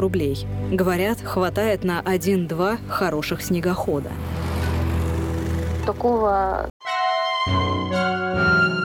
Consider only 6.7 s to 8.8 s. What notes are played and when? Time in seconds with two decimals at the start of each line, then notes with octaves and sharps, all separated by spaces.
6.85 E5 F#5 C6 A#6
7.46 B1 F#2
7.91 F#3 C#5 F#5 F6
8.33 E2 G#2 C3 F6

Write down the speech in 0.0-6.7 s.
рублей. Говорят, хватает на 1-2 хороших снегохода. Такого,